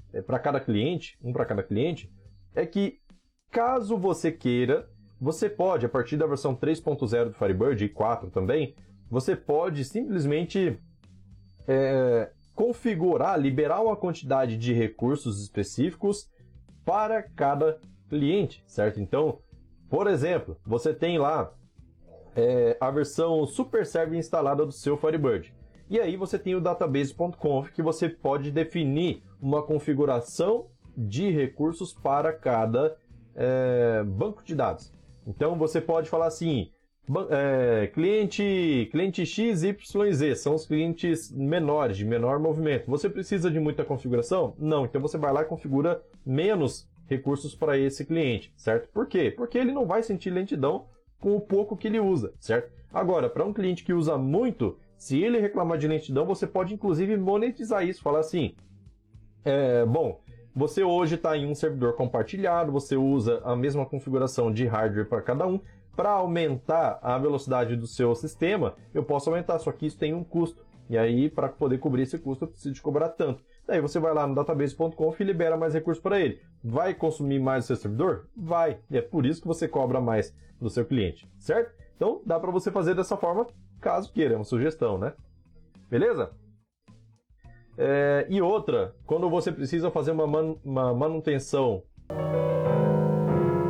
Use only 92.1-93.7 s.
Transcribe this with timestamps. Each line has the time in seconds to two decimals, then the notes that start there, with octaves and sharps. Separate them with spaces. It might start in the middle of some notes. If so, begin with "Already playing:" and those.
Already playing: F#2 D#3 F#3 D5
92.18 C#5
92.33 B4
92.49 C5
92.65 G#2 D#3 F#3 B4
93.27 F#2 C#3 F3